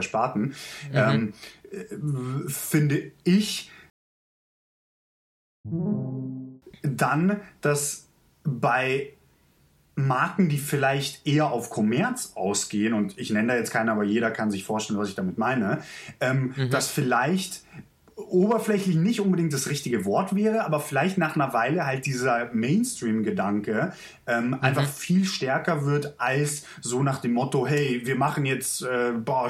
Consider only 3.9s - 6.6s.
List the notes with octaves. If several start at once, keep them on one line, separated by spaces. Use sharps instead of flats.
G#2
E3
F#3
G#3
C3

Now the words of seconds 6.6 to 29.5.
dann, dass bei Marken, die vielleicht eher auf Kommerz ausgehen, und ich nenne da jetzt keine, aber jeder kann sich vorstellen, was ich damit meine, ähm, mhm. dass vielleicht oberflächlich nicht unbedingt das richtige Wort wäre, aber vielleicht nach einer Weile halt dieser Mainstream-Gedanke ähm, mhm. einfach viel stärker wird als so nach dem Motto, hey, wir machen jetzt, äh, boah,